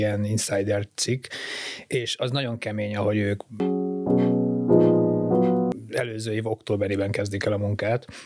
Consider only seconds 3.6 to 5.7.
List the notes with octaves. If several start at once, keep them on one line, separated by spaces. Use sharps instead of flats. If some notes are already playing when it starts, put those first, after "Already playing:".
Already playing: F#3 C#4 G#4
B2 F#3 C#4 G#4 B4
A#2 F3 G#3 B3 D#4
F#3 B3 F4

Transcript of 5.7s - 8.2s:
előző év októberében kezdik el a munkát,